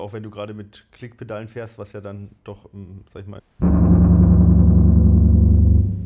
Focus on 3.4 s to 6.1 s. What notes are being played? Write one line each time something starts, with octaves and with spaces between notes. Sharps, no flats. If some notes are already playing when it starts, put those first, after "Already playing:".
G1 D2 F3 F#3